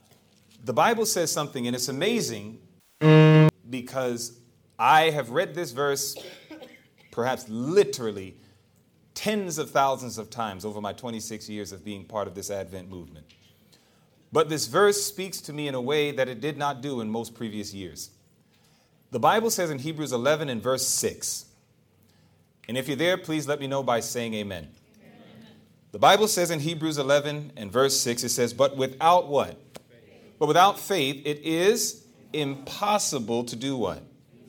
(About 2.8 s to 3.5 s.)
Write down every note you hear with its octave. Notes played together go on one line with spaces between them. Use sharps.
D#3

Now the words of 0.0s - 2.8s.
The Bible says something, and it's amazing